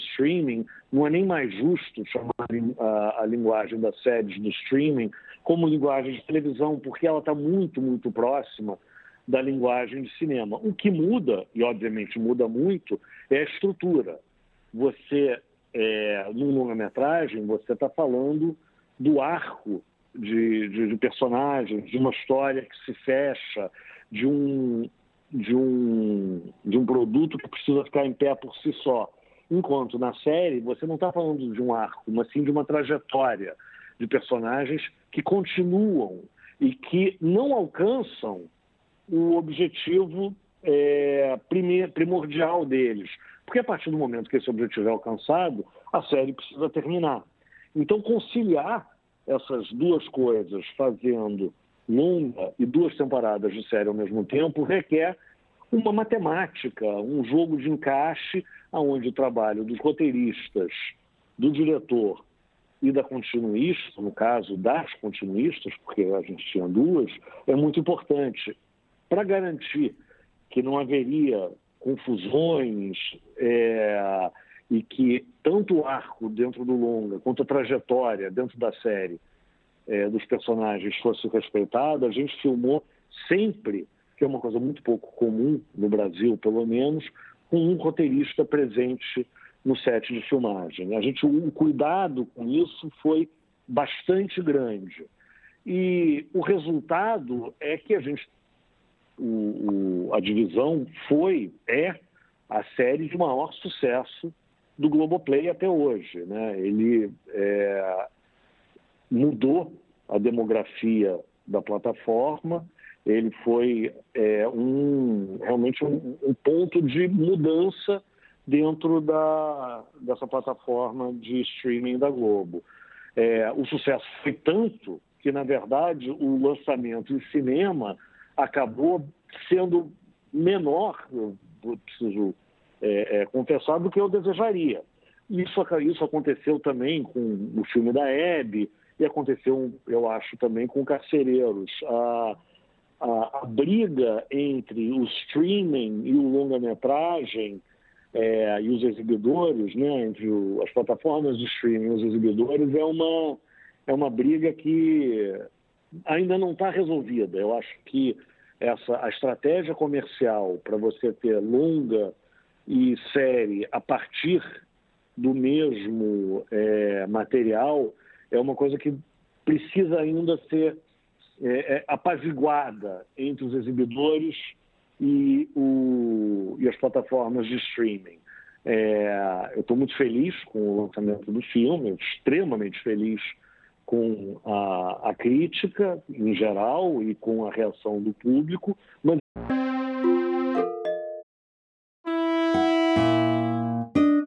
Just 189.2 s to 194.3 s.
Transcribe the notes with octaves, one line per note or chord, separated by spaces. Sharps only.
A#1
C4 D5
F4
A4 A#4 F5
D#5
E4
F#5
A#2
D4 D#5